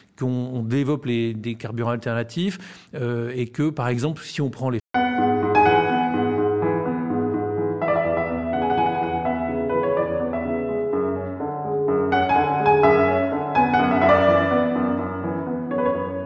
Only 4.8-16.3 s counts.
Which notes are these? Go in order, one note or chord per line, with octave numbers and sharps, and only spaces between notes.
B3 F#5
G#2
G#2
G#5
E3 F#5
B3
G#2
G#2
E3
B3
G#2
G#2
E3
E3 E5
D5
E5
E2
E5
B3
C#3 F#5
G#5
F#5
E3 G#5
F#5
G#5
E2 F#5
B3 E5
C#3
E3 B4
C#5
E2 D5
B3
E5
C#3
G#3
F#2
C#4
D3
G#3
F#2
C#4 F#5
G#5
D3
G#3
G#5
F#2 E5
C#4
D3
B3 G#5
F#5
F#2
E5
F#2 E5
D5
E3
B3
F#2
F#2
E3
B3
F#2 C#5
B4
C#5
F#2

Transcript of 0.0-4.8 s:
qu'on développe les, des carburants alternatifs euh, et que, par exemple, si on prend les